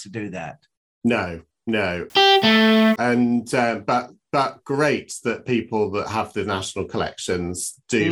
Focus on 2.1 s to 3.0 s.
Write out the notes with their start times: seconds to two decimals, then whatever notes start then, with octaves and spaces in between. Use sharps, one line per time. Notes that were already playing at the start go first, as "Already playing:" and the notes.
2.17 G4
2.44 A3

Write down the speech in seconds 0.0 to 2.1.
to do that. No, no.